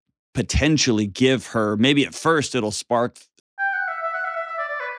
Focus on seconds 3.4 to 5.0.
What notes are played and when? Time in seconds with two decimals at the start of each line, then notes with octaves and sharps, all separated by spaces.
3.59 G5
3.73 F#5
3.88 E5
4.03 E5
4.14 F#5
4.25 E5
4.36 E5
4.47 E5
4.58 D5
4.69 D5
4.80 B4